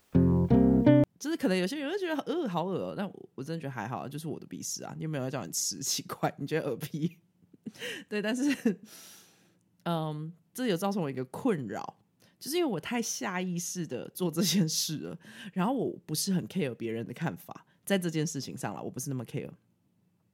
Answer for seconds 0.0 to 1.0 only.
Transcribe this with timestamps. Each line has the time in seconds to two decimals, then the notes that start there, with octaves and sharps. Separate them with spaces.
0.15 F2 C3
0.50 C2 C3 A#3
0.86 C3 D4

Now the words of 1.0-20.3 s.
就是可能有些人会觉得呃好恶，但我我真的觉得还好，就是我的鼻屎啊，你有没有要叫你吃？奇怪，你觉得恶屁？对，但是嗯，这有造成我一个困扰，就是因为我太下意识的做这件事了，然后我不是很 care 别人的看法，在这件事情上了，我不是那么 care，